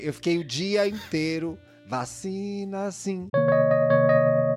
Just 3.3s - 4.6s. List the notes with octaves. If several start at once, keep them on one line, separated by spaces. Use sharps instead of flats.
C3 D#3 A#3 C#5
C#5
D#5
D#5
C3 D#3 A#3 C#5
D#5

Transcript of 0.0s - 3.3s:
Eu fiquei o dia inteiro. Vacina sim.